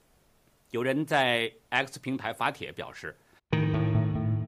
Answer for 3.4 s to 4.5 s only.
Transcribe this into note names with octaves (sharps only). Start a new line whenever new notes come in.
A2 D#3
A2
A2
A2